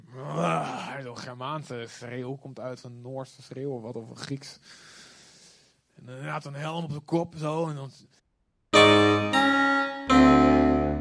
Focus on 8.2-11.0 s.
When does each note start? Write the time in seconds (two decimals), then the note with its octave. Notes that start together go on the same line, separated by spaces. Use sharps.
8.74 G#2 D#4 D5 C#6
9.33 C#4 A#5
10.10 D2 C4